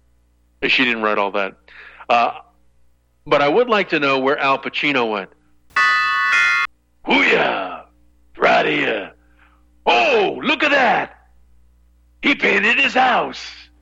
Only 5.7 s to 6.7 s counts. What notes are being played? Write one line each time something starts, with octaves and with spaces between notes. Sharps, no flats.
C#6 D#6 F#6 A6 B6
F6 F#6 A6 A#6 C7 D#7